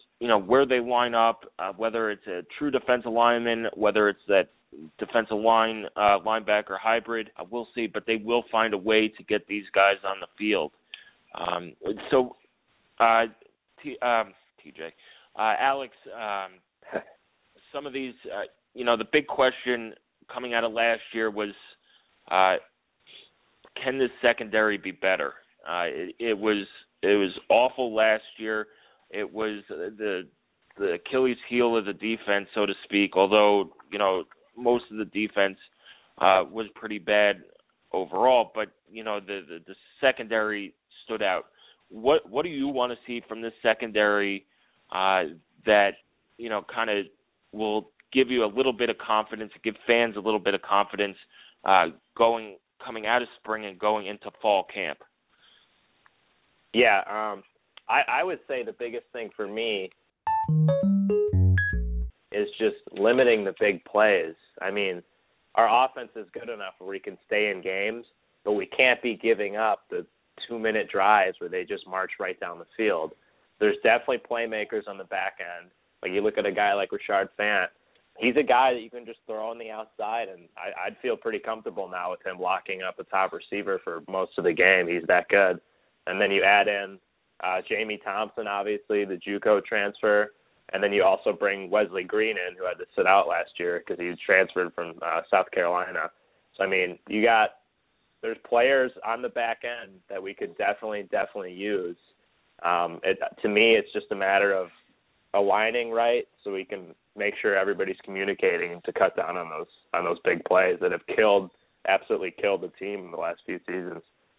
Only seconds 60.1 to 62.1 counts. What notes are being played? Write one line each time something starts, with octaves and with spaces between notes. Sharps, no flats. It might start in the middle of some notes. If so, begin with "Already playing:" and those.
A5
D#3
C#5
G3
G#4
F#2
G#6
A#1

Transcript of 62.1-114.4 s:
is just limiting the big plays. I mean, our offense is good enough where we can stay in games, but we can't be giving up the two minute drives where they just march right down the field. There's definitely playmakers on the back end. Like you look at a guy like Rashard Fant, he's a guy that you can just throw on the outside, and I, I'd feel pretty comfortable now with him locking up a top receiver for most of the game. He's that good. And then you add in uh, Jamie Thompson, obviously the JUCO transfer, and then you also bring Wesley Green in, who had to sit out last year because he transferred from uh, South Carolina. So I mean, you got there's players on the back end that we could definitely definitely use. Um, it, to me, it's just a matter of aligning right so we can make sure everybody's communicating to cut down on those on those big plays that have killed absolutely killed the team in the last few seasons.